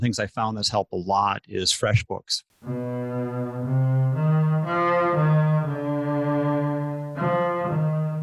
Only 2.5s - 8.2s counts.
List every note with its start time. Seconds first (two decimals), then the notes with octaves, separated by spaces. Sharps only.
2.64 B2
3.64 C3
4.14 D#3
4.65 F3
5.15 D#3
5.65 D3
7.16 F3
7.67 D#3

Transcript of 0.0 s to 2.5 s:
the things I found that's helped a lot is FreshBooks